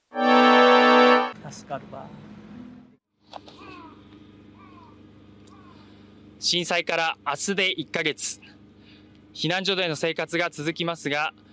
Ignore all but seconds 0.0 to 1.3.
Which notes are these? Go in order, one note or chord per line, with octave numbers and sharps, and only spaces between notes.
B3 D#4 A4 C#5 D5 G5